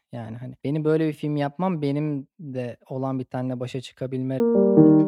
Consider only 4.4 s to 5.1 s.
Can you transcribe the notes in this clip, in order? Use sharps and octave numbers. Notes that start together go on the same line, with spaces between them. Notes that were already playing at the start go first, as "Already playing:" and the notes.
Already playing: A#3
G3
D#3